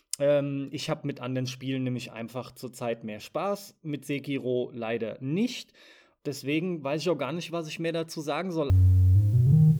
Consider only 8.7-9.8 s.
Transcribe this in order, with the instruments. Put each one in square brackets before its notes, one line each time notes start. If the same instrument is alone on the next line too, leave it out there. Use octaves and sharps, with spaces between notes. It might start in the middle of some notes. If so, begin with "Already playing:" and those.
Already playing: [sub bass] F#2
G#2
B2
C#3
D#3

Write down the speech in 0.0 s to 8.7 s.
ähm, ich habe mit anderen Spielen nämlich einfach zurzeit mehr Spaß, mit Sekiro leider nicht. Deswegen weiß ich auch gar nicht, was ich mehr dazu sagen soll.